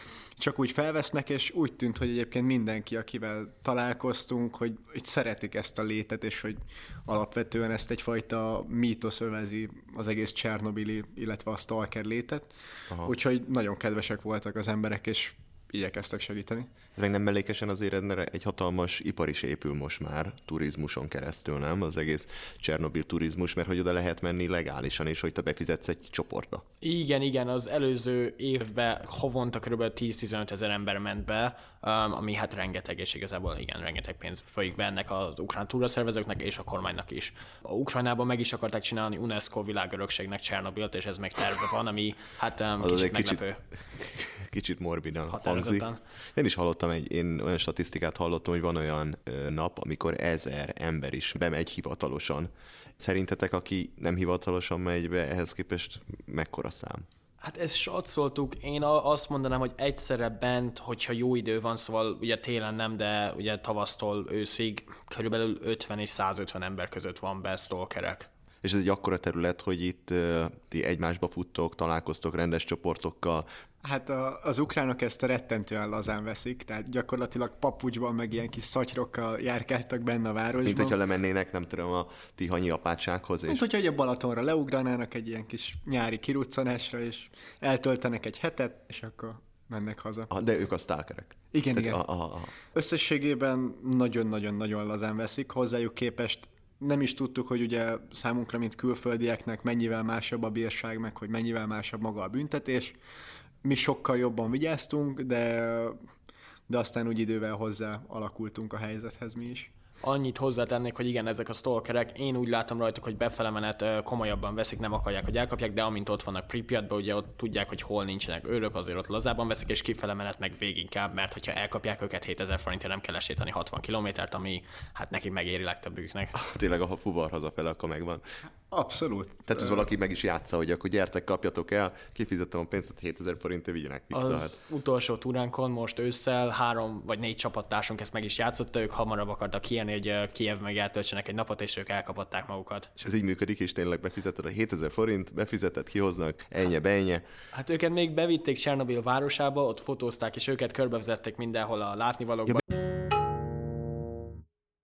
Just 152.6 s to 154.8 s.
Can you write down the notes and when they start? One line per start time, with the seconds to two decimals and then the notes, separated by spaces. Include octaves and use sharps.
152.70 D#2 G#2 D3 F#3
153.11 A#2 G#4 G#5 E6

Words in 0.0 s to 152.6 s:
csak úgy felvesznek, és úgy tűnt, hogy egyébként mindenki, akivel találkoztunk, hogy, hogy szeretik ezt a létet, és hogy alapvetően ezt egyfajta mítosz övezi az egész Csernobili, illetve a Stalker létet. Aha. Úgyhogy nagyon kedvesek voltak az emberek, és igyekeztek segíteni. Ez meg nem mellékesen azért egy hatalmas ipar is épül most már turizmuson keresztül, nem? Az egész Csernobil turizmus, mert hogy oda lehet menni legálisan, és hogy te befizetsz egy csoportba. Igen, igen, az előző évben havonta kb. 10-15 ezer ember ment be, um, ami hát rengeteg, és igazából igen, rengeteg pénz folyik be ennek az ukrán túraszervezőknek és a kormánynak is. A Ukrajnában meg is akarták csinálni UNESCO világörökségnek Csernobilt, és ez még terve van, ami hát um, Az kicsit egy kicsit- meglepő. Kicsit morbidan hangzik. Én is hallottam, egy, én olyan statisztikát hallottam, hogy van olyan nap, amikor ezer ember is bemegy hivatalosan. Szerintetek, aki nem hivatalosan megy be, ehhez képest mekkora szám? Hát ezt satszoltuk, én azt mondanám, hogy egyszerre bent, hogyha jó idő van, szóval ugye télen nem, de ugye tavasztól őszig körülbelül 50 és 150 ember között van be stalkerek. És ez egy akkora terület, hogy itt ö, ti egymásba futtok, találkoztok rendes csoportokkal, Hát a, az ukránok ezt rettentően lazán veszik, tehát gyakorlatilag papucsban, meg ilyen kis szatyrokkal járkáltak benne a városban. mint hogyha lemennének, nem tudom, a tihanyi apátsághoz, és Mint hogyha ugye Balatonra leugranának egy ilyen kis nyári kiruccanásra, és eltöltenek egy hetet, és akkor mennek haza. Ah, de ők a stalkerek. Igen, Tehát, igen. A, a, a, Összességében nagyon-nagyon-nagyon lazán veszik, hozzájuk képest nem is tudtuk, hogy ugye számunkra, mint külföldieknek mennyivel másabb a bírság, meg hogy mennyivel másabb maga a büntetés. Mi sokkal jobban vigyáztunk, de, de aztán úgy idővel hozzá alakultunk a helyzethez mi is. Annyit hozzátennék, hogy igen, ezek a stalkerek, én úgy látom rajtuk, hogy befele menet komolyabban veszik, nem akarják, hogy elkapják, de amint ott vannak Pripyatban, ugye ott tudják, hogy hol nincsenek őrök, azért ott lazában veszik, és kifele menet meg véginkább, mert hogyha elkapják őket 7000 forintért nem kell lesétani 60 kilométert, ami hát nekik megéri legtöbbüknek. tényleg a fuvar hazafele, akkor megvan. Abszolút. Tehát ez valaki meg is játsza, hogy akkor gyertek, kapjatok el, kifizettem a pénzt, 7000 forintért vigyenek vissza. Az Hát. utolsó túránkon most ősszel három vagy négy csapattársunk ezt meg is játszotta, ők hamarabb akartak kijönni, hogy Kiev meg eltöltsenek egy napot, és ők elkapatták magukat. És ez így működik, és tényleg befizeted a 7000 forint, befizeted, kihoznak, ennyi, bennyi. Hát őket még bevitték Csernobil városába, ott fotózták, és őket körbevezették mindenhol a látnivalókba.